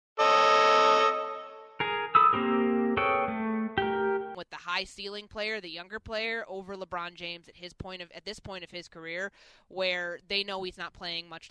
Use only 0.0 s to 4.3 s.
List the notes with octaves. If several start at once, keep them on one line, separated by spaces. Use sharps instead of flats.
A4 C#5 D#5
G#4 A#4
A4 B5 D#6 E6
A#3 C4 G4 A#4
G#4 A4 B4 C#5 G5
A3
G4 A#4